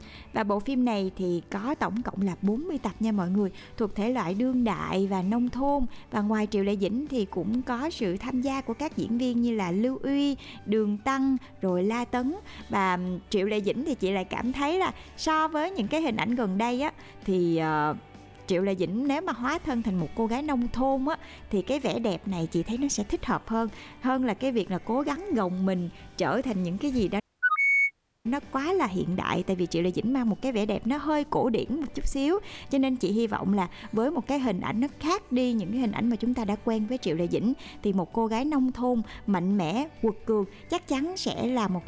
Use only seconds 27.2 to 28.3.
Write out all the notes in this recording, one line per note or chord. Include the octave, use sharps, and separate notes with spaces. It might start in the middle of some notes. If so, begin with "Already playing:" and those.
F#6
D#6
C#7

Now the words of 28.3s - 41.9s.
nó quá là hiện đại, tại vì Triệu Lệ Dĩnh mang một cái vẻ đẹp nó hơi cổ điển một chút xíu. Cho nên chị hy vọng là với một cái hình ảnh nó khác đi, những cái hình ảnh mà chúng ta đã quen với Triệu Lệ Dĩnh, thì một cô gái nông thôn mạnh mẽ, quật cường chắc chắn sẽ là một